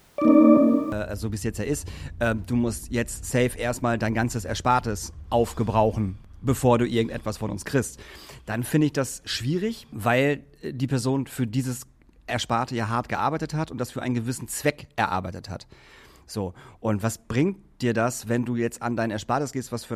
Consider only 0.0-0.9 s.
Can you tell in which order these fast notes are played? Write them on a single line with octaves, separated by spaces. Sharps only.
D5 D#4 A#3 C#4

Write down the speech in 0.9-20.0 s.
äh, so wie es jetzt ja ist, äh, du musst jetzt safe erstmal dein ganzes Erspartes aufgebrauchen, bevor du irgendetwas von uns kriegst, dann finde ich das schwierig, weil äh, die Person für dieses Ersparte ja hart gearbeitet hat und das für einen gewissen Zweck erarbeitet hat. So, und was bringt dir das, wenn du jetzt an dein Erspartes gehst, was für